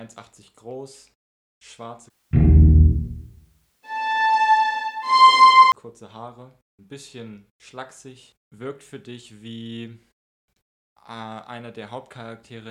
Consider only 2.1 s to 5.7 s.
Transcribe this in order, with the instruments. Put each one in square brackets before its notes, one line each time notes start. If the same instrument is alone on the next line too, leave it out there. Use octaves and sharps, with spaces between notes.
[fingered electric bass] E1 A#1 D#2
[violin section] A5
C6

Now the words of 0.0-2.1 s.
1,80 groß, schwarze